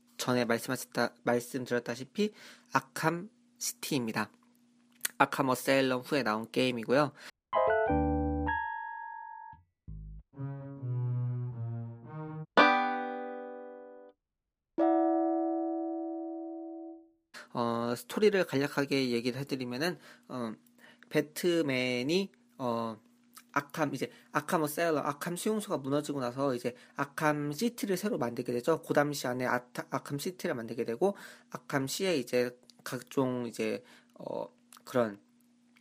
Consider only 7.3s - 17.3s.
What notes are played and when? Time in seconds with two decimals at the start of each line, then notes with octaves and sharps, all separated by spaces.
7.53 C5 D#5 E5 G#5 B5 C6
7.67 A4 E5 F5 A5 F#6
7.88 D#2 D4 B4 G5
8.47 A5 A#5 G#6
9.88 G#1
10.36 C#3
10.78 B2
11.53 A#2
12.07 D#3
12.57 B3 D4 G4 G5
14.78 E4 D5 E5 F#5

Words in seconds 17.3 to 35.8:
어, 스토리를 간략하게 얘기를 해드리면은 어, 배트맨이 어, 아캄 이제 아캄 어세일러 아캄 수용소가 무너지고 나서 이제 아캄 시티를 새로 만들게 되죠. 그 당시 안에 아타, 아캄 시티를 만들게 되고 아캄 시티에 이제 각종 이제 어 그런